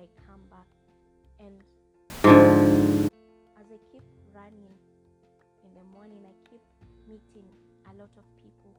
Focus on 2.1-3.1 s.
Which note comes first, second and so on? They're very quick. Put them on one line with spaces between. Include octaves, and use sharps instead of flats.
G#2 F3 D3